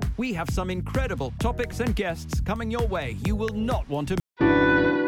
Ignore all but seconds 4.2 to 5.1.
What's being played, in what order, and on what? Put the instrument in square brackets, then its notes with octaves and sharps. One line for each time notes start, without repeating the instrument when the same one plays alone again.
[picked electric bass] G#1 F2 C#3 [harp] D4 F#4 [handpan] E4 [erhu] B4